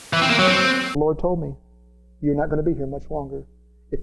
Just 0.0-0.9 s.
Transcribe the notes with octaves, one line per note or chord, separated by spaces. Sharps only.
E3
C4
A#3
F#3
C4